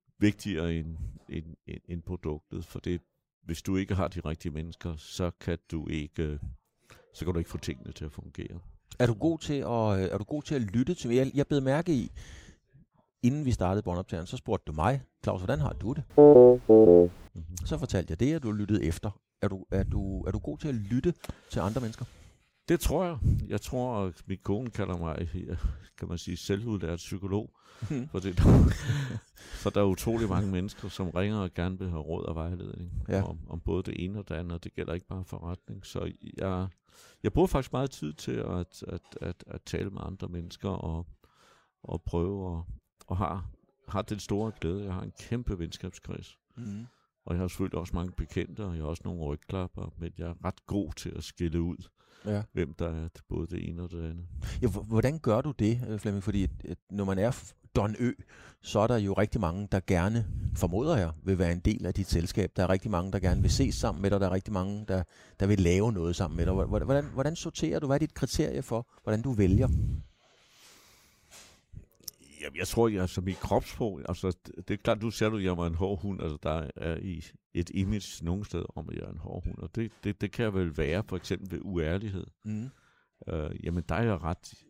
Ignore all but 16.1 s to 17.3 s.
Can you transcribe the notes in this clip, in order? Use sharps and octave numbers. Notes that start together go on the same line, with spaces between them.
D3
B2
A2
F2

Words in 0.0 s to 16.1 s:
vigtigere end, end, end, end produktet, for det, hvis du ikke har de rigtige mennesker, så kan du ikke, så kan du ikke få tingene til at fungere. Er du god til at, øh, er du god til at lytte til Jeg, jeg bed mærke i, inden vi startede båndoptageren, så spurgte du mig, Claus, hvordan har du det?